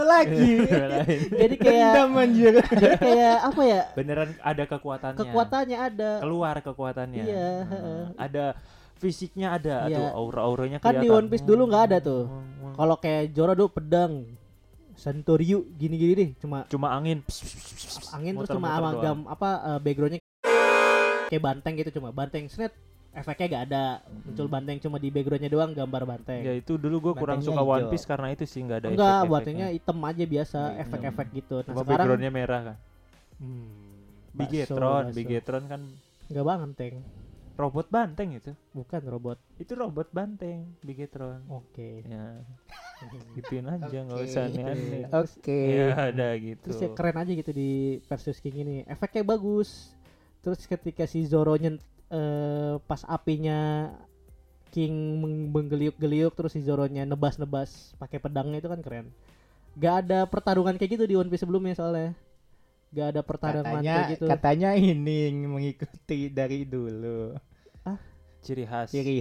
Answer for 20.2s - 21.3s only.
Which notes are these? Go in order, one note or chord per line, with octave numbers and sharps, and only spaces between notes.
A#3 B3 D4 G#4 A#4 C5